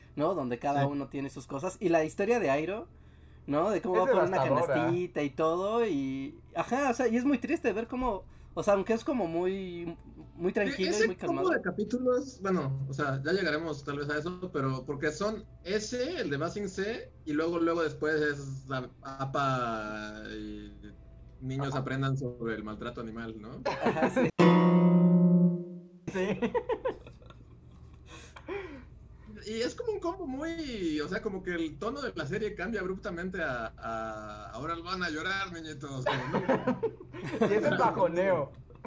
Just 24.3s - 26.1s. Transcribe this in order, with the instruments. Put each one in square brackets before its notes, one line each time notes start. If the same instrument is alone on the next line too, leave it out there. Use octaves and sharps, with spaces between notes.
[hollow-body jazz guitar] F3 F#3 D#4 B4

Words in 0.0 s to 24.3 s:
¿no? Donde cada Sí. uno tiene sus cosas y la historia de Airo ¿no? De cómo Es va por una canastita y todo y ajá, o sea, y es muy triste ver cómo, o sea, aunque es como muy muy tranquilo y ese muy combo calmado. de capítulos, bueno, o sea, ya llegaremos tal vez a eso, pero porque son ese, el de Basing C, y luego, luego después es la APA y niños Ajá. aprendan sobre el maltrato animal, ¿no? Ajá, sí.